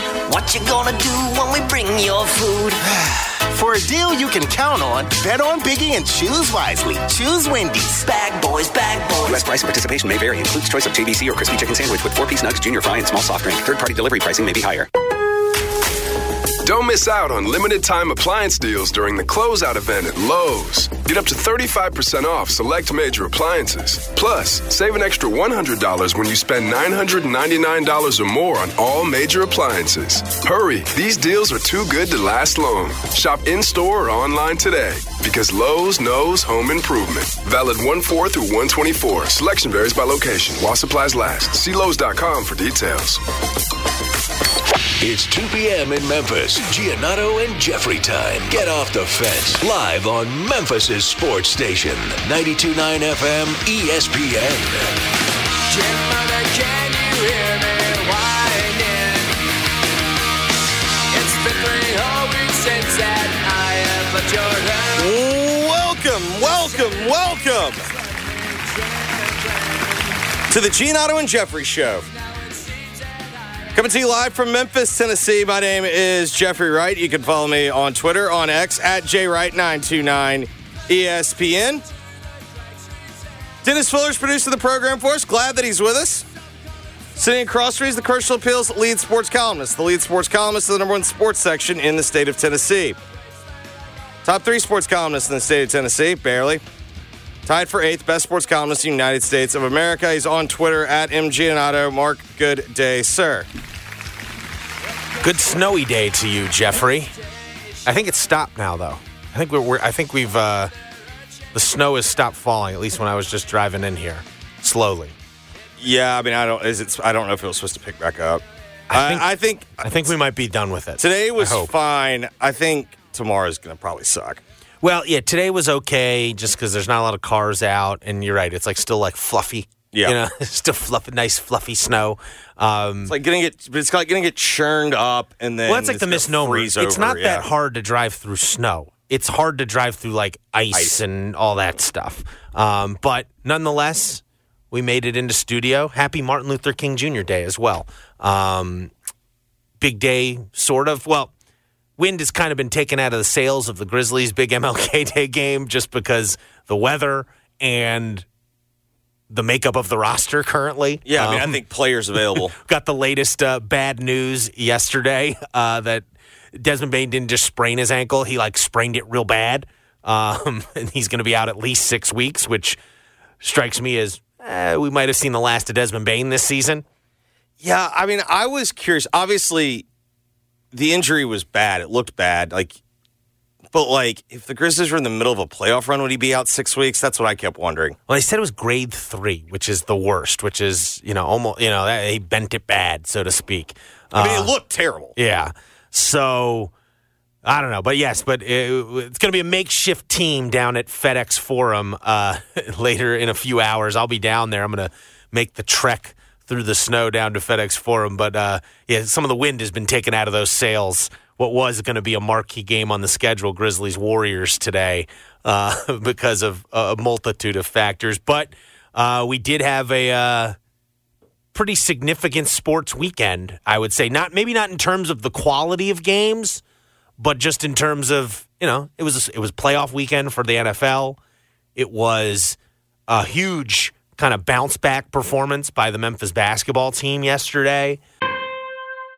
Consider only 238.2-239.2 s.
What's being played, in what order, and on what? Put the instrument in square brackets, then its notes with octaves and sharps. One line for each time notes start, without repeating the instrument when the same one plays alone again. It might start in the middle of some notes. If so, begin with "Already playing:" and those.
[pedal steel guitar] C5